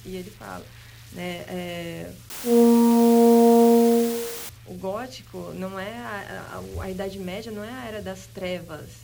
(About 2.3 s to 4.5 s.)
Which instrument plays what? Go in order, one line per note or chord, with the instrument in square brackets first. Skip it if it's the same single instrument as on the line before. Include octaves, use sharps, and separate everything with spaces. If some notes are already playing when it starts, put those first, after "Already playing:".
[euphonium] A#3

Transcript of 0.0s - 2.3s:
e ele fala né, é,